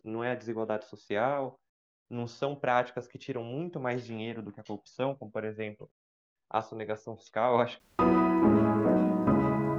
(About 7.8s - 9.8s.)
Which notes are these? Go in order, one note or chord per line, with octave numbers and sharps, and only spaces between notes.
F#3 B3 E4 B5 D#6
A2 G#3 C#4 E4
F#3 B3 D#4
C#3 G#3 C#4 E4 B5 D#6